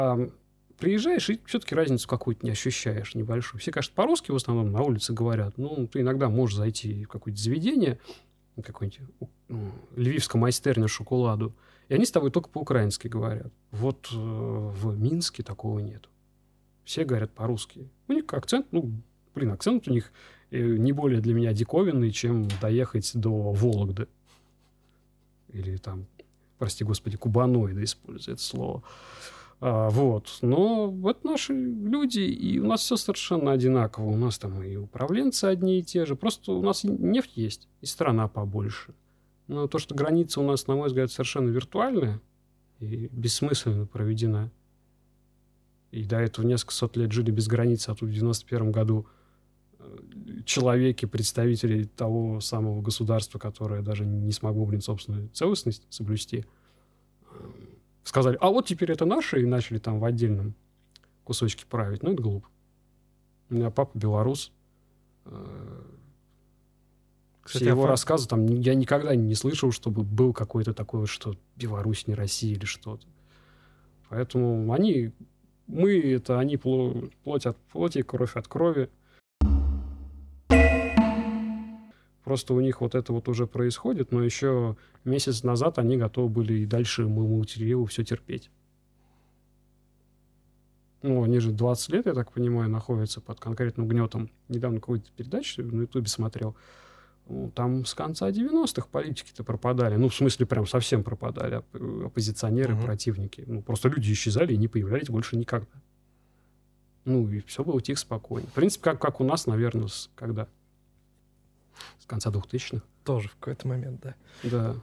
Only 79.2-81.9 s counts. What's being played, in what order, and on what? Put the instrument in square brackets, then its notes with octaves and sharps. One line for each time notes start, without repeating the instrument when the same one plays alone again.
[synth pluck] C#2
D2 C4 A#4 E5 B6 D#7
A3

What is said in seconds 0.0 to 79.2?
приезжаешь и все-таки разницу какую-то не ощущаешь небольшую. Все, конечно, по-русски в основном на улице говорят, ну, ты иногда можешь зайти в какое-то заведение, какой-нибудь ну, львивская майстерня шоколаду, и они с тобой только по-украински говорят. Вот э, в Минске такого нет. Все говорят по-русски. У них акцент, ну, блин, акцент у них э, не более для меня диковинный, чем доехать до Вологды. Или там, прости господи, кубаноида используя это слово. А, вот. Но вот наши люди, и у нас все совершенно одинаково. У нас там и управленцы одни и те же. Просто у нас нефть есть, и страна побольше. Но то, что граница у нас, на мой взгляд, совершенно виртуальная и бессмысленно проведена. И до этого несколько сот лет жили без границы, а тут в 91 году э, человеки, представители того самого государства, которое даже не смогло, блин, собственную целостность соблюсти, сказали, а вот теперь это наше, и начали там в отдельном кусочке править. Ну, это глупо. У меня папа белорус. Э, Кстати, Все его а рассказы, там, я никогда не слышал, чтобы был какой-то такой, что Беларусь не Россия или что-то. Поэтому они, мы это они плоть от плоти, кровь от крови.